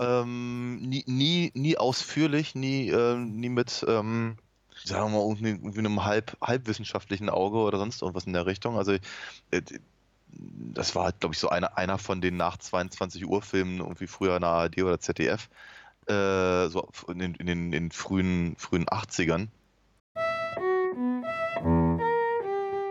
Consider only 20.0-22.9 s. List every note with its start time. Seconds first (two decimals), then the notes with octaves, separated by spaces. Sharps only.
20.18 E5
20.61 F#4
20.96 B3
21.26 E5
21.61 E2
22.01 A#4
22.44 G4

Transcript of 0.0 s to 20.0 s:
Ähm, nie, nie, nie ausführlich, nie, äh, nie mit, ähm, sagen wir mal, irgendwie, irgendwie einem halb, halbwissenschaftlichen Auge oder sonst irgendwas in der Richtung. Also, äh, das war, glaube ich, so einer, einer von den nach 22 Uhr Filmen, irgendwie früher in der ARD oder ZDF, äh, so in den, in den, in den frühen, frühen 80ern.